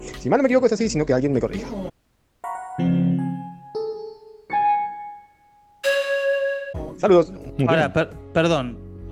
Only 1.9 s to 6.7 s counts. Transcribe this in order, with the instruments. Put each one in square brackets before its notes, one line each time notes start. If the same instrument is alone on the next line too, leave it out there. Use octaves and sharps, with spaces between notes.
[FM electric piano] F5 F#5 A#5 B5 C#6
F#5
C#3 F3 C4
G#5
G#4 A4
[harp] G#5 A6 C#7
[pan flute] C#5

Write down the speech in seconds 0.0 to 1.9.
Si mal no me equivoco, es así, sino que alguien me corrija.